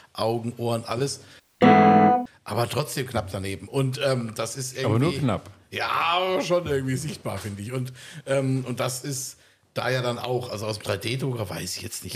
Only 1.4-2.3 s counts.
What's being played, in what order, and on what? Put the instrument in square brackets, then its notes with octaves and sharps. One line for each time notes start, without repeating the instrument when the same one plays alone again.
[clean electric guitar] G#2 E3 A3 [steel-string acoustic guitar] B3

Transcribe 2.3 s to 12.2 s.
Aber trotzdem knapp daneben. Und ähm, das ist irgendwie. Aber nur knapp. Ja, aber schon irgendwie sichtbar, finde ich. Und, ähm, und das ist da ja dann auch, also aus dem 3D-Drucker weiß ich jetzt nicht.